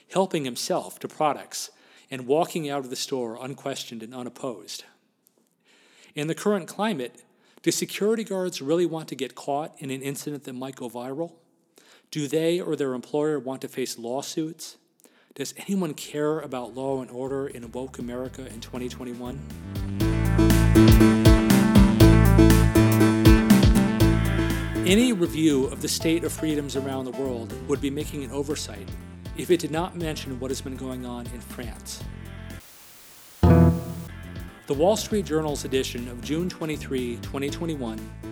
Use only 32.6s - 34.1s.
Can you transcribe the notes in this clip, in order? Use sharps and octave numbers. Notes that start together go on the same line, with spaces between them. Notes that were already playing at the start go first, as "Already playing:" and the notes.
F2 B2 E3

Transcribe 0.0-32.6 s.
helping himself to products and walking out of the store unquestioned and unopposed. In the current climate, do security guards really want to get caught in an incident that might go viral? Do they or their employer want to face lawsuits? Does anyone care about law and order in woke America in 2021? Any review of the state of freedoms around the world would be making an oversight if it did not mention what has been going on in France.